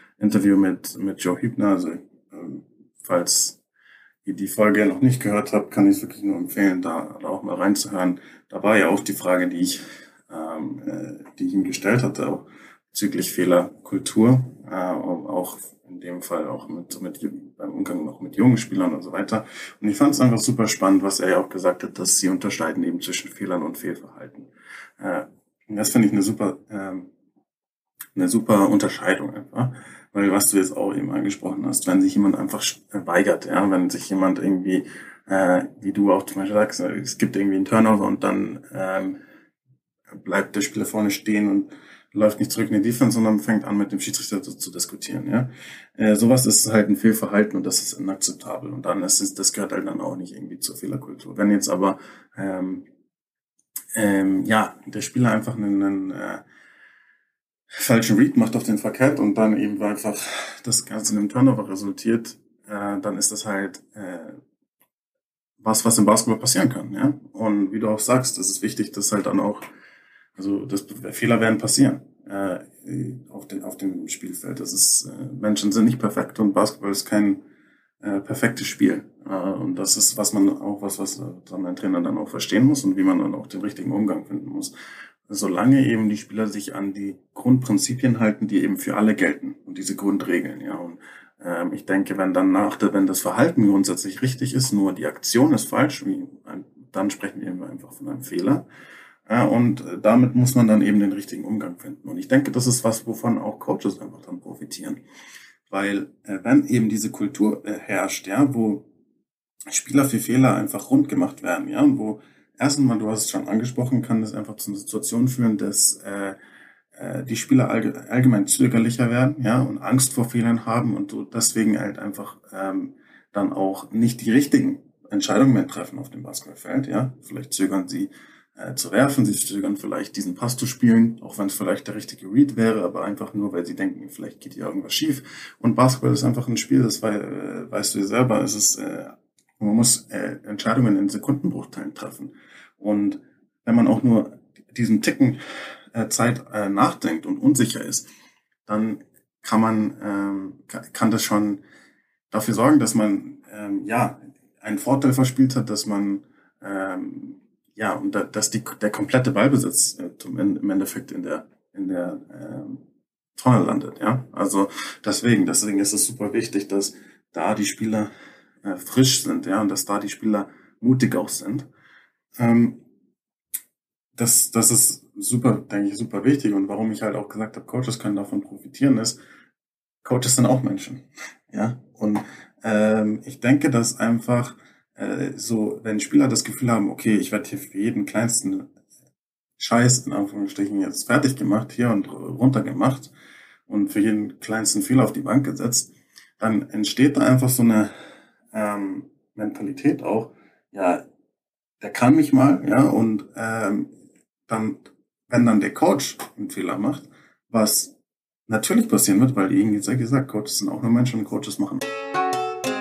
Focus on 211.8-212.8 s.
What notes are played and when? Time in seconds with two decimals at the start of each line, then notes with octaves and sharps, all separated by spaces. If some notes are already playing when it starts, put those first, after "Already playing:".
211.81 C#4 A4
212.14 F#4 F#5 G#5
212.33 A4
212.64 G#3 C4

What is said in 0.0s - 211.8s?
Interview mit, mit Joe Hübner. Also, ähm, falls ihr die Folge noch nicht gehört habt, kann ich wirklich nur empfehlen, da, auch mal reinzuhören. Da war ja auch die Frage, die ich, ähm, äh, die ich ihm gestellt hatte, auch bezüglich Fehlerkultur, äh, auch in dem Fall auch mit, mit beim Umgang noch mit jungen Spielern und so weiter. Und ich fand es einfach super spannend, was er ja auch gesagt hat, dass sie unterscheiden eben zwischen Fehlern und Fehlverhalten. Äh, das finde ich eine super, ähm, eine super Unterscheidung einfach. Weil was du jetzt auch eben angesprochen hast, wenn sich jemand einfach weigert, ja, wenn sich jemand irgendwie, äh, wie du auch zum Beispiel sagst, es gibt irgendwie einen Turnover und dann ähm, bleibt der Spieler vorne stehen und läuft nicht zurück in die Defense, sondern fängt an, mit dem Schiedsrichter zu, zu diskutieren. Ja, äh, Sowas ist halt ein Fehlverhalten und das ist inakzeptabel. Und dann ist es, das gehört halt dann auch nicht irgendwie zur Fehlerkultur. Wenn jetzt aber ähm, ähm, ja der Spieler einfach einen, einen äh, falschen Read macht auf den Verkehrt und dann eben einfach das Ganze in einem Turnover resultiert, äh, dann ist das halt äh, was, was im Basketball passieren kann. Ja? Und wie du auch sagst, das ist wichtig, dass halt dann auch, also das, Fehler werden passieren. Äh, auf, den, auf dem Spielfeld. Das ist, äh, Menschen sind nicht perfekt und Basketball ist kein äh, perfektes Spiel. Äh, und das ist, was man auch, was, was dann ein Trainer dann auch verstehen muss und wie man dann auch den richtigen Umgang finden muss. Solange eben die Spieler sich an die Grundprinzipien halten, die eben für alle gelten und diese Grundregeln, ja. Und ähm, ich denke, wenn dann nach, wenn das Verhalten grundsätzlich richtig ist, nur die Aktion ist falsch, wie, dann sprechen wir eben einfach von einem Fehler. Ja, und äh, damit muss man dann eben den richtigen Umgang finden. Und ich denke, das ist was, wovon auch Coaches einfach dann profitieren. Weil äh, wenn eben diese Kultur äh, herrscht, ja, wo Spieler für Fehler einfach rund gemacht werden, ja, und wo erstens mal, du hast es schon angesprochen, kann das einfach zu einer Situation führen, dass äh, äh, die Spieler allge allgemein zögerlicher werden, ja, und Angst vor Fehlern haben und so deswegen halt einfach ähm, dann auch nicht die richtigen Entscheidungen mehr treffen auf dem Basketballfeld, ja. Vielleicht zögern sie äh, zu werfen. Sie zögern vielleicht diesen Pass zu spielen, auch wenn es vielleicht der richtige Read wäre, aber einfach nur, weil sie denken, vielleicht geht hier irgendwas schief. Und Basketball ist einfach ein Spiel, das wei äh, weißt du ja selber, es ist, äh, man muss äh, Entscheidungen in Sekundenbruchteilen treffen. Und wenn man auch nur diesen Ticken äh, Zeit äh, nachdenkt und unsicher ist, dann kann man, ähm, kann das schon dafür sorgen, dass man ähm, ja einen Vorteil verspielt hat, dass man ähm, ja, und da, dass die, der komplette Ballbesitz äh, im Endeffekt in der, in der ähm, Tonne landet, ja. Also deswegen, deswegen ist es super wichtig, dass da die Spieler äh, frisch sind, ja, und dass da die Spieler mutig auch sind. Ähm, das, das ist super, denke ich, super wichtig. Und warum ich halt auch gesagt habe, Coaches können davon profitieren, ist, Coaches sind auch Menschen, ja. Und ähm, ich denke, dass einfach äh, so, wenn Spieler das Gefühl haben, okay, ich werde hier für jeden kleinsten Scheiß in Anführungsstrichen jetzt fertig gemacht hier und runter gemacht und für jeden kleinsten Fehler auf die Bank gesetzt, dann entsteht da einfach so eine ähm, Mentalität auch, ja, der kann mich mal, ja, und ähm, dann, wenn dann der Coach einen Fehler macht, was natürlich passieren wird, weil irgendwie, wie gesagt, Coaches sind auch nur Menschen und Coaches machen